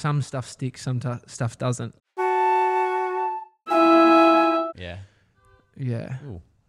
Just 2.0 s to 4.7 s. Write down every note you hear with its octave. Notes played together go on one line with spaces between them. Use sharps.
F#4 A5
E4 F4 E5 G#5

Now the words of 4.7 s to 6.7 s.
Yeah. Yeah. Ooh.